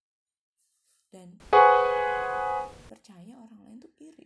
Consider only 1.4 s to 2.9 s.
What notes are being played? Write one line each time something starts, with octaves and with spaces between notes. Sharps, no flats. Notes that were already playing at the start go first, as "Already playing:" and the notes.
G#4 B4 C5 F#5 G#5 C#6